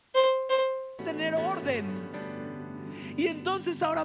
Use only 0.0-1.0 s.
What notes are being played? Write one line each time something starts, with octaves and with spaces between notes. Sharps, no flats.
C5
C5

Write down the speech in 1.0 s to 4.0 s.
tener orden. Y entonces ahora